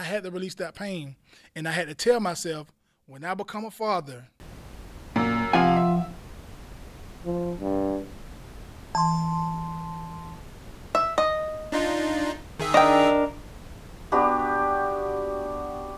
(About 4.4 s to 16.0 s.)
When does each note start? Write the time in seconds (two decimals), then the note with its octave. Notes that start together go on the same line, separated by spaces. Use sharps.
5.16 F#2 A#2
5.53 C3 F3 F4 F5 F#5 G#5
5.76 E5
7.25 F3
7.60 G2
8.95 E3 A5 C6
10.95 E5
11.18 D#5
11.72 D4 D#4 F4
12.59 D#3 G#4 E5
12.74 D4 A#4 D#5 G5
14.12 B3 D4 F#4 G4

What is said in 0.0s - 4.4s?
I had to release that pain. And I had to tell myself, when I become a father,